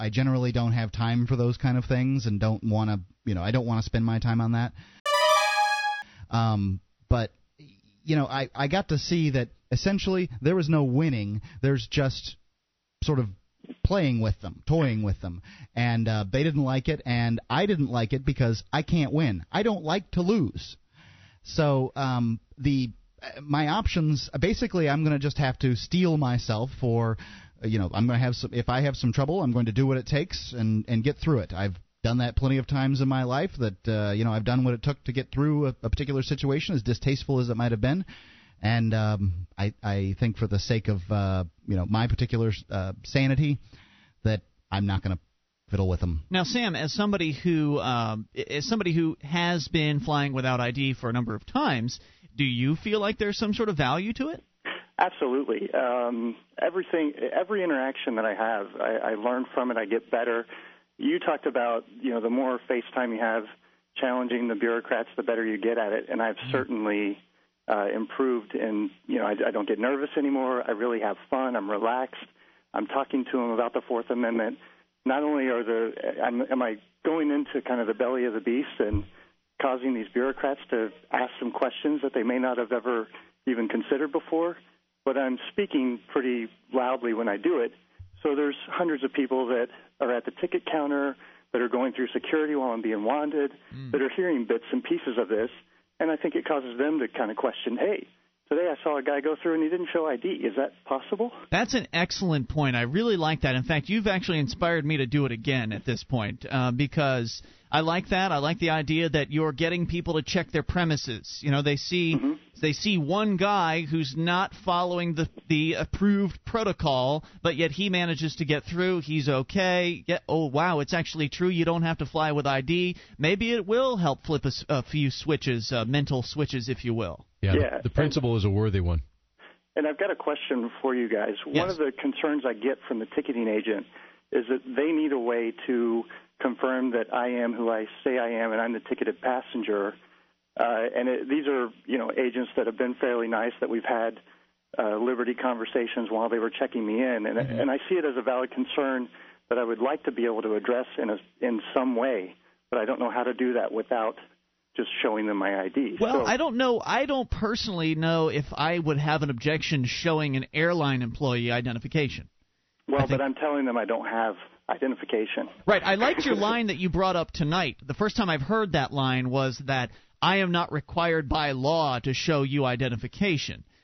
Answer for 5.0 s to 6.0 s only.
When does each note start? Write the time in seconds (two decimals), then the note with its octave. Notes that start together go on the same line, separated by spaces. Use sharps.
5.06 D5
5.13 B5
5.21 D#5
5.29 D6
5.36 G#5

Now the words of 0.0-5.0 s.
I generally don't have time for those kind of things, and don't want to you know I don't want to spend my time on that.